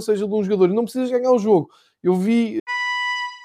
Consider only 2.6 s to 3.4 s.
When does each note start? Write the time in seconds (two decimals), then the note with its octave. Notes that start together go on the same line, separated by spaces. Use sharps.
2.68 B5